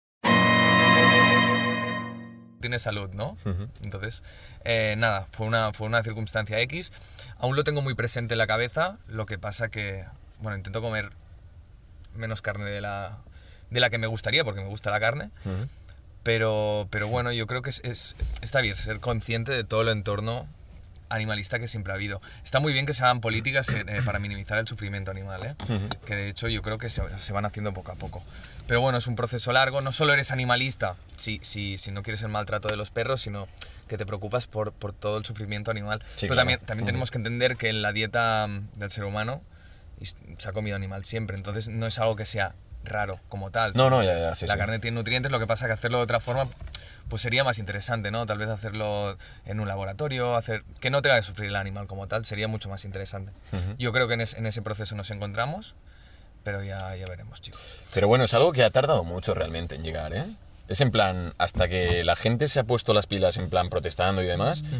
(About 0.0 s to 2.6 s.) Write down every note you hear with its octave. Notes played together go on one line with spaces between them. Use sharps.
F#2 A#2 E3 D#5 C6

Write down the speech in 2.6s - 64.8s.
tienes salud, no? Entonces, eh, nada, fue una, fue una circunstancia X. Aún lo tengo muy presente en la cabeza, lo que pasa que, bueno, intento comer menos carne de la, de la que me gustaría, porque me gusta la carne. Ujú. Pero, pero bueno, yo creo que es, es- está bien ser consciente de todo el entorno animalista que siempre ha habido. Está muy bien que se hagan políticas eh, eh, para minimizar el sufrimiento animal, ¿eh? que de hecho yo creo que se, se van haciendo poco a poco. Pero bueno, es un proceso largo, no solo eres animalista si, si, si no quieres el maltrato de los perros, sino que te preocupas por, por todo el sufrimiento animal. Sí, Pero claro. también, también Ujú. tenemos que entender que en la dieta mm, del ser humano is- se ha comido animal siempre, entonces no es algo que sea raro como tal. No, no, ya, ya, sí, la sí. carne tiene nutrientes, lo que pasa que hacerlo de otra forma pues sería más interesante, ¿no? Tal vez hacerlo en un laboratorio, hacer que no tenga que sufrir el animal como tal, sería mucho más interesante. Yo creo que en, es- en ese proceso nos encontramos, pero ya, ya veremos, chicos. Pero bueno, es algo que ha tardado mucho realmente en llegar, ¿eh? Es en plan, hasta que la gente se ha puesto las pilas en plan protestando y demás,